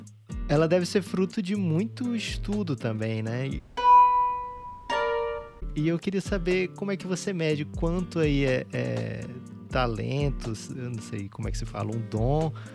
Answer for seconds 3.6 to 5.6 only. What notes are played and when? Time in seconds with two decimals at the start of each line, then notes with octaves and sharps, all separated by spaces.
3.77 B4
4.90 A#4 D5 A5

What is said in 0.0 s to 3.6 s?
Ela deve ser fruto de muito estudo também, né?